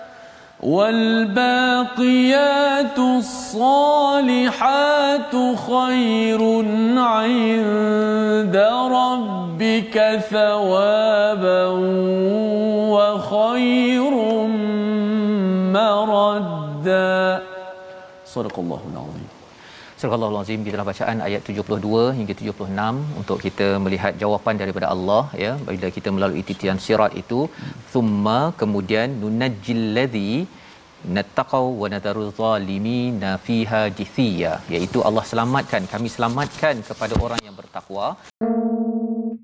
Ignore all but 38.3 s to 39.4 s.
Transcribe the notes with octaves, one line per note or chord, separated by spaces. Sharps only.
A3 A#3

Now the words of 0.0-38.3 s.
والباقيات الصالحات خير عند ربك ثوابا وخير مردا. صدق الله العظيم. Surah Al-Azim di dalam bacaan ayat 72 hingga 76 untuk kita melihat jawapan daripada Allah ya. Bila kita melalui titian sirat itu thumma kemudian nunajjil ladzi nattaqau wa nadharul zalimina fiha jithiya iaitu Allah selamatkan kami selamatkan kepada orang yang bertakwa